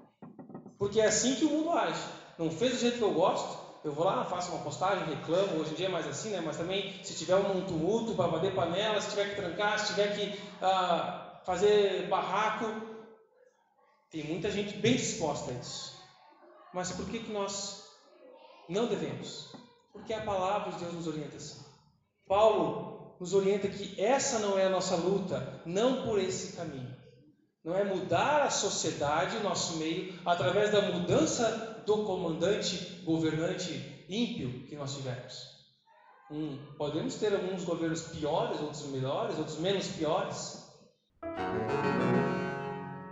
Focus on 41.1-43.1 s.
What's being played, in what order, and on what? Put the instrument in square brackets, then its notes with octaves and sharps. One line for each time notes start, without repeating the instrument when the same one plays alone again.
[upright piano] E4
[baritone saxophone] F#2 [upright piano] F#4
[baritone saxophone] A2 [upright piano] F#4
[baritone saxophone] C#3 [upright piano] A4
[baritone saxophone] C#3 [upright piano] F#3
[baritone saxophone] B2 [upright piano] E3
[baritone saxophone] C#3 [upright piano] F#3